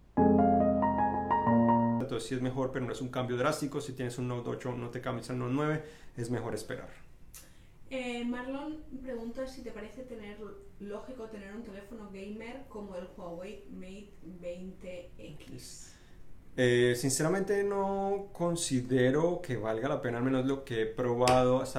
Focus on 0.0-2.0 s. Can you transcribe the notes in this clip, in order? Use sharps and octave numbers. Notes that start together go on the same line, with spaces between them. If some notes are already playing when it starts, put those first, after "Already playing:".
F2 C3 G#3 G#5
F5
D#5
A#5
G#5
G#5
A#5
A#2 A#3 A#5
A#5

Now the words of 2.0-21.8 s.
Entonces, si es mejor, pero no es un cambio drástico. Si tienes un Note 8, no te cambias al Note 9, es mejor esperar. Eh, Marlon pregunta si te parece tener lógico tener un teléfono gamer como el Huawei Mate 20X. Eh, sinceramente no considero que valga la pena, al menos lo que he probado hasta